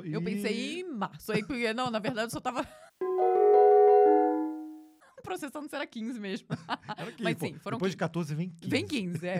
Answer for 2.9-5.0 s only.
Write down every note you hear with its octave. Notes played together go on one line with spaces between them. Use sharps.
F#4
A#4 D#5 F#5
G#4
B4 F#5
G#4
B4 F#5
D#4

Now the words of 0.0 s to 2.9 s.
Eu pensei em março. Aí, porque, não, na verdade, eu só tava